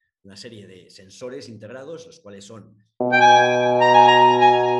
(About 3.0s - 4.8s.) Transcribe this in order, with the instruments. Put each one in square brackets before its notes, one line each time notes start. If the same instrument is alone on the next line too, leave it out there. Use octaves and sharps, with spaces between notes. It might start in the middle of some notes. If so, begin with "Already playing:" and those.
Already playing: [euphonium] B2
[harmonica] G5
G#5
A#5
G#5
A#5
G#5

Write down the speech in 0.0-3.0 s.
serie de sensores integrados, los cuales son,